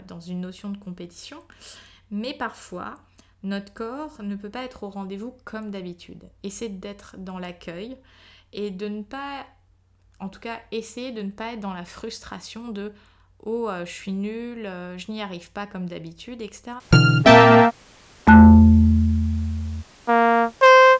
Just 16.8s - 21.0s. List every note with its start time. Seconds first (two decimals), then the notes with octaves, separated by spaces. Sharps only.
16.92 B2 D3 E3 F6
17.26 A#2 A#3 C4 E5 G5 A5
18.27 E2 A3 A5 F#6
20.08 A#3
20.62 C5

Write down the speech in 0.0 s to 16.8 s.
dans une notion de compétition. Mais parfois, notre corps ne peut pas être au rendez-vous comme d'habitude. Essayer d'être dans l'accueil et de ne pas, en tout cas, essayer de ne pas être dans la frustration de oh euh, je suis nulle, euh, je n'y arrive pas comme d'habitude, etc.